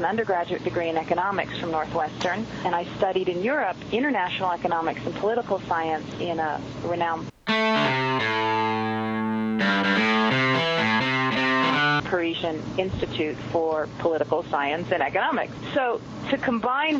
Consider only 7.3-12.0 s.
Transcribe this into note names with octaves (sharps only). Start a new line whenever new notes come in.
A3
D3
C3
A2
G2
G2
A2
C3
E3
A2
C3
A2
C3
E3
D3